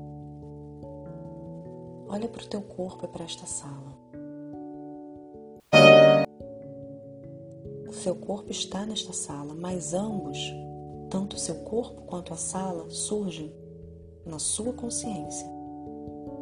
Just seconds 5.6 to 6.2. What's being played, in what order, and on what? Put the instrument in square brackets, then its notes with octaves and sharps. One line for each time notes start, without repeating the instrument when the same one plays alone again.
[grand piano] D3 G3 A#3 C#4 F#4 [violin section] D#5